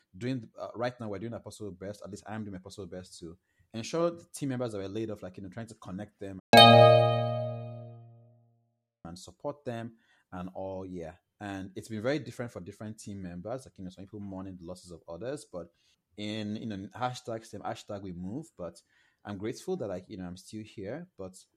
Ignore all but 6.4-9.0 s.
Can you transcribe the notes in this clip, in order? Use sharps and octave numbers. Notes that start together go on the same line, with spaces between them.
A#2 D#5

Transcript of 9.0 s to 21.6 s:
and support them and all. Yeah and it's been very different for different team members like you know some people mourning the losses of others but in you know hashtag same hashtag we move but i'm grateful that like you know i'm still here but